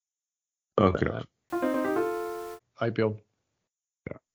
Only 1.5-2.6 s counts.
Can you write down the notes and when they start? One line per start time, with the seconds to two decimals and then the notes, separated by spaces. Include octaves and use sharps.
1.52 F4
1.62 C4 D#4
1.74 C4 D#4
1.84 D#4 G4
1.96 F4 A4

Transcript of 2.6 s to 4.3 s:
IPO. Ja.